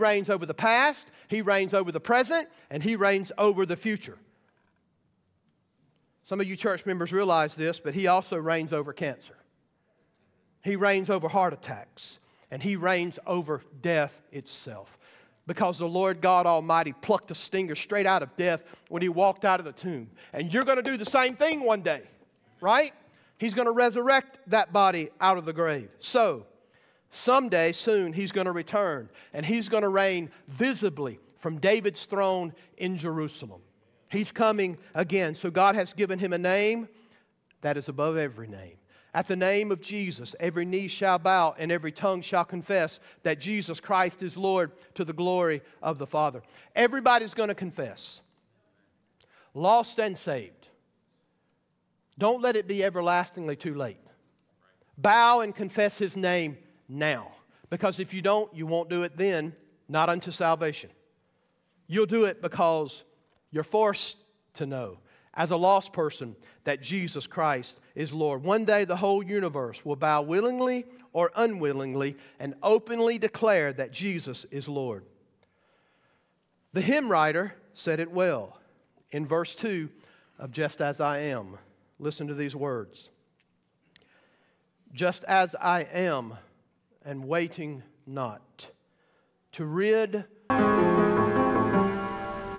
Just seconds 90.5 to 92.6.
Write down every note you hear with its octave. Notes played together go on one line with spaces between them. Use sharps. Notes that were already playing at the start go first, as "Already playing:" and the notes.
Already playing: A2 C4
G#3
F3
G#3
A2
C4
A2
G3